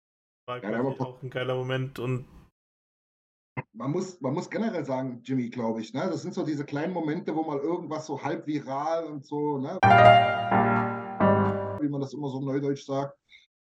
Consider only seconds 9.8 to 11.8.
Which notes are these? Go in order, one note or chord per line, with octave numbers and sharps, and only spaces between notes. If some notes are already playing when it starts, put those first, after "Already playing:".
A#1 A#2 G3 G5
F5
D#5
F5
A#1 A#2 G3
G#1 G#2 G3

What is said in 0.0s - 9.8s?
war ja, auch ein geiler Moment und man muss, man muss generell sagen, Jimmy, glaube ich, ne? das sind so diese kleinen Momente, wo mal irgendwas so halb viral und so, ne?